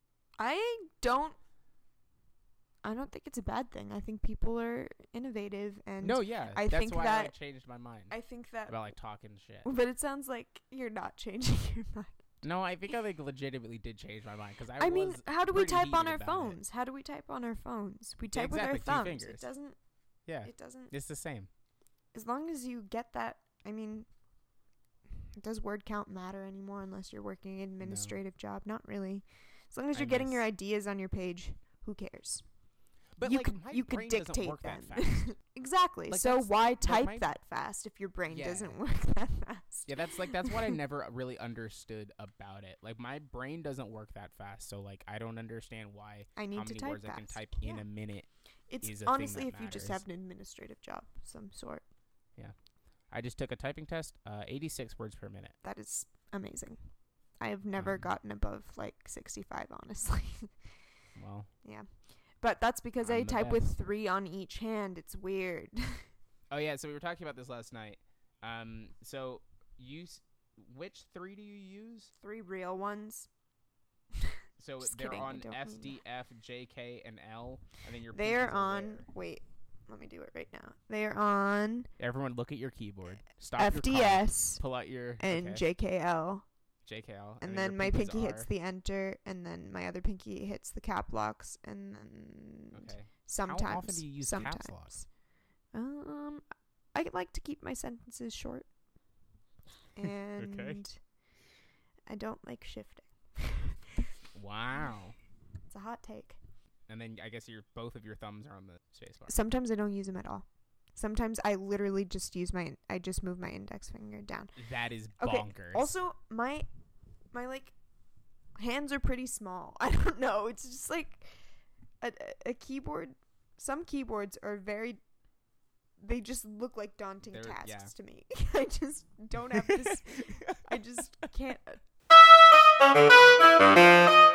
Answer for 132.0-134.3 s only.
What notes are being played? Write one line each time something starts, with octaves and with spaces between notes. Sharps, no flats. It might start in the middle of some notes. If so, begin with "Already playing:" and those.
E5
D#5
C#4
D3
B4
E4
G2
F3
D#5